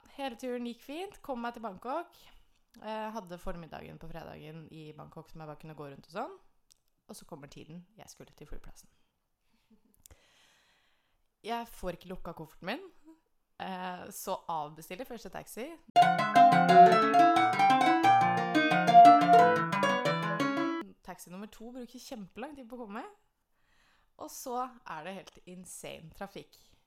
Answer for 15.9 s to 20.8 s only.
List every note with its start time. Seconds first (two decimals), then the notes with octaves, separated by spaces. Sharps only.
15.96 F5
16.02 F3 F#5
16.18 G#3 E5
16.35 C4 F5
16.52 F3 F#5
16.69 F#3 F5
16.86 A3
16.92 E5
17.02 C#4
17.14 F5
17.19 E4
17.36 A#2 F#5
17.53 G3
17.59 G5
17.70 C4
17.81 F#5
17.86 E4
18.03 A#2 G5
18.21 F3
18.37 A#3
18.55 D#4
18.71 F3 F#5
18.87 A#3 F5
19.05 D4 E5
19.21 F3 F5
19.33 A#4
19.38 A2 B4
19.56 E3
19.72 G3
19.83 C#5
19.89 B3
20.05 E3 D5
20.23 G#3
20.40 C#4 C#5
20.57 E4